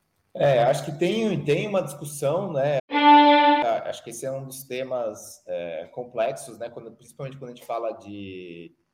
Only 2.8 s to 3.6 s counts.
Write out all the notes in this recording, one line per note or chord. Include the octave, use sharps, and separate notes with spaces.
D4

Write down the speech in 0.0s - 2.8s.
É, acho que tem, tem uma discussão, né?